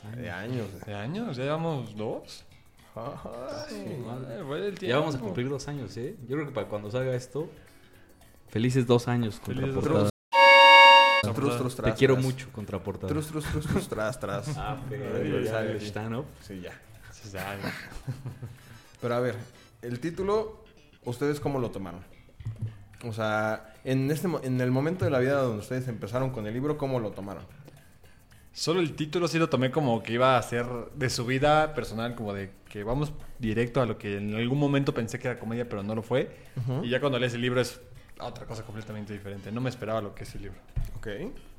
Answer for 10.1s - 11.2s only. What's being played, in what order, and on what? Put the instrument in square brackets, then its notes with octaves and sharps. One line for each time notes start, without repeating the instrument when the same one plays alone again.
[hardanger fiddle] C#5 A#5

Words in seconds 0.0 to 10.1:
años. De años. ¿De años? ¿Ya llevamos dos? Ay, Madre, fue el Ya vamos a cumplir dos años, ¿eh? Yo creo que para cuando salga esto, felices dos años Felices dos contraportada.